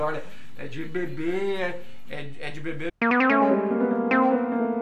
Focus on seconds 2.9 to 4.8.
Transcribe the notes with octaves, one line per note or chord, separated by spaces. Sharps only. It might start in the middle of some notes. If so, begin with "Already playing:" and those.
A#3
B3
C4
A3 C#4
G#3
G3
A#3
B3
A#3
A#3 C4
B3
A#3
A3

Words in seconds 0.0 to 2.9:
olha, é de beber, é, é de beber